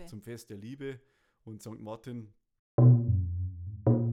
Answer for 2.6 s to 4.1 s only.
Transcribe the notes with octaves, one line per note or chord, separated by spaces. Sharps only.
B2
A#2
F#2
F2
F#2
F2
G#2
A#2